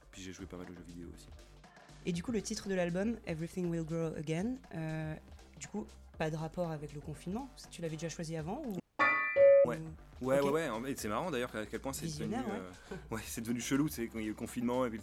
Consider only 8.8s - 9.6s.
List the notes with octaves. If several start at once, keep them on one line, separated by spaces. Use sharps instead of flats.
C#6 D#6 A6 B6 D7
C#5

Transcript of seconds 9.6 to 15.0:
Ouais. Ouais, ouais, ouais, c'est marrant d'ailleurs à quel point c'est devenu, ouais, c'est devenu chelou, c'est quand il y a eu le confinement et puis le